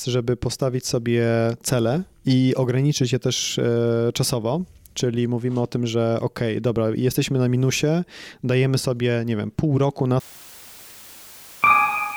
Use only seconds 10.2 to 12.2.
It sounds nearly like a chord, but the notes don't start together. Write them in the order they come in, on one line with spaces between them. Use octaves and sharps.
D6 D#6 G#5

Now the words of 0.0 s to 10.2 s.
żeby postawić sobie cele i ograniczyć je też e, czasowo. Czyli mówimy o tym, że ok, dobra, jesteśmy na minusie, dajemy sobie, nie wiem, pół roku na